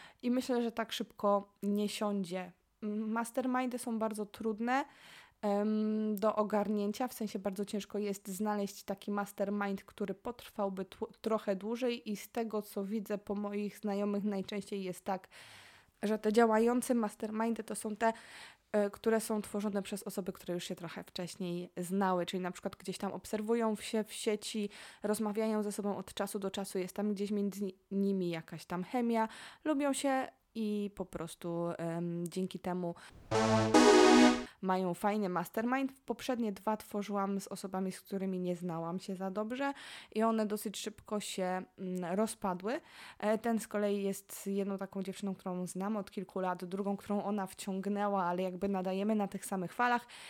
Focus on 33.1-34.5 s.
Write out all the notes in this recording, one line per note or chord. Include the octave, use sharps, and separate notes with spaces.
A2 A3
B3 D#4 F#4 G#4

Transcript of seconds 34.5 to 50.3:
mają fajny mastermind. Poprzednie dwa tworzyłam z osobami, z którymi nie znałam się za dobrze i one dosyć szybko się um, rozpadły. E, ten z kolei jest jedną taką dziewczyną, którą znam od kilku lat, drugą, którą ona wciągnęła, ale jakby nadajemy na tych samych falach.